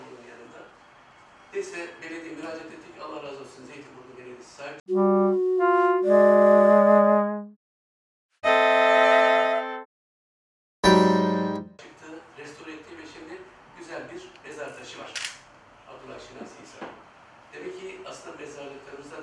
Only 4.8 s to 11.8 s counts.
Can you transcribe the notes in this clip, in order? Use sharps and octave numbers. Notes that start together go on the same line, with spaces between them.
G3 F#4
F4
G#3 D5
C4 A4 D#5 E5
G#2 F#3 G3 G5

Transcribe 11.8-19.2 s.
çıktı, restore etti ve şimdi güzel bir mezar taşı var. Abdullah Şinasi Hisar. Demek ki aslında mezarlıklarımızda